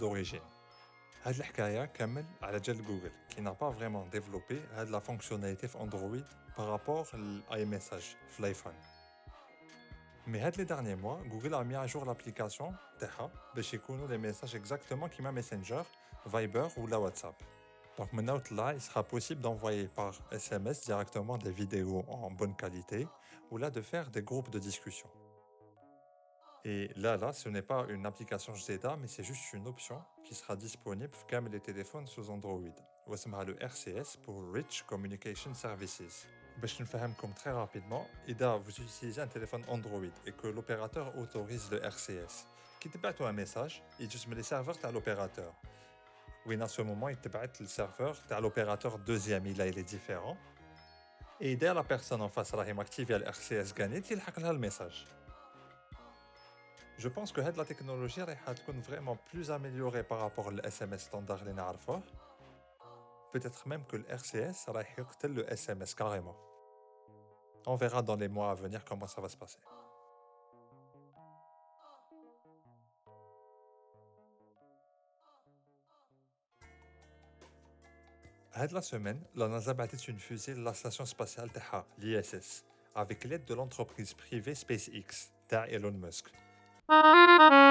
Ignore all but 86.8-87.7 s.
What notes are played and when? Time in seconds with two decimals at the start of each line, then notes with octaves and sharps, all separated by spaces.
86.90 D#4
87.02 D#4
87.14 F4
87.27 F4
87.38 D#4
87.50 C#4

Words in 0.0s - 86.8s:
d'origine. هاد الحكاية كامل على جال جوجل qui n'a pas vraiment développé هاد la fonctionnalité في Android par rapport l'iMessage في الايفون. Mais هاد les derniers mois, Google a mis à jour l'application تاعها باش يكونوا les messages exactement كيما Messenger, Viber ou la WhatsApp. Donc maintenant, là, il sera possible d'envoyer par SMS directement des vidéos en bonne qualité ou là de faire des groupes de discussion. Et là, là, ce n'est pas une application Zeta, mais c'est juste une option qui sera disponible comme les téléphones sous Android. Voici le RCS pour Rich Communication Services. Je vais comme très rapidement. Ida, vous utilisez un téléphone Android et que l'opérateur autorise le RCS. Te bat un message, il met les serveurs à l'opérateur. Oui, à ce moment, il te le serveur à l'opérateur deuxième. Il, il est différent. Et dès la personne en face, elle a activé le RCS gagné, il a le message. Je pense que la technologie va vraiment plus améliorée par rapport au SMS standard Peut-être même que le RCS va le SMS carrément. On verra dans les mois à venir comment ça va se passer. la semaine, la NASA a une fusée de la station spatiale l'ISS, avec l'aide de l'entreprise privée SpaceX, Elon Musk.